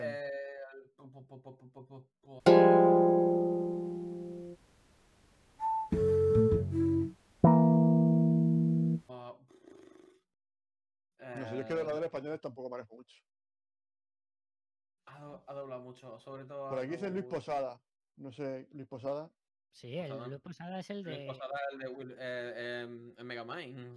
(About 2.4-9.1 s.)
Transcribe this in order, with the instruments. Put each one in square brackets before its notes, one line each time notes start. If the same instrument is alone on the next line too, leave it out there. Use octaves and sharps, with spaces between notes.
[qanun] F3 G3 G#3 G#5
[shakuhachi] A5
[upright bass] F#2 C#3 [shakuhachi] A4
[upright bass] A2
F#2 C#3
[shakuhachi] E4
[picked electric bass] E3 A#3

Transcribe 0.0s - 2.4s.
Eh,